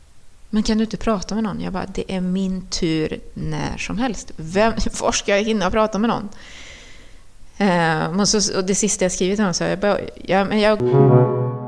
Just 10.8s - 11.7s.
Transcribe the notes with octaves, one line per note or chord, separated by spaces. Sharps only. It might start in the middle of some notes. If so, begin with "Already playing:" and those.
Already playing: B2
C#3
G#3
B2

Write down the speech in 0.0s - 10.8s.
Men kan du inte prata med någon? Jag bara, det är min tur när som helst. Vem, var ska jag hinna prata med någon? Eh, och, så, och det sista jag skrivit till honom så jag, bara, jag, jag